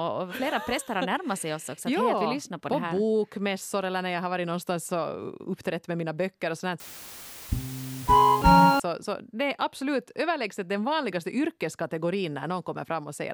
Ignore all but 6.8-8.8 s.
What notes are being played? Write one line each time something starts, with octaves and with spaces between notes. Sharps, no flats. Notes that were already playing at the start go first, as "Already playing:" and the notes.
C3
C3 G#4 B5 C6
D#3 F3 C#4 A#5 F6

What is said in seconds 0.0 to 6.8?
och, och flera präster har närmat sig oss också. Att, ja, hej, att vi lyssnar på, på det här. På bokmässor eller när jag har varit någonstans och uppträtt med mina böcker och sånt.